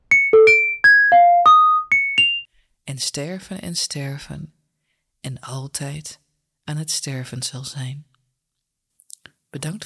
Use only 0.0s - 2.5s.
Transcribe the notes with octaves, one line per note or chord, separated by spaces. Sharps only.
C#7
A4
D7
G#6
F5
D#6
C#7
F7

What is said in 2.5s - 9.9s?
En sterven en sterven en altijd aan het sterven zal zijn. Bedankt